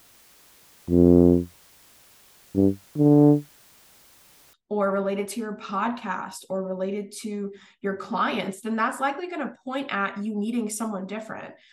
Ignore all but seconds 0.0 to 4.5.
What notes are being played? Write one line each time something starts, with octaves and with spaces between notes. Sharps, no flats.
F2
G2
D3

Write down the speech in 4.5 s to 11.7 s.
or related to your podcast or related to your clients, then that's likely going to point at you needing someone different.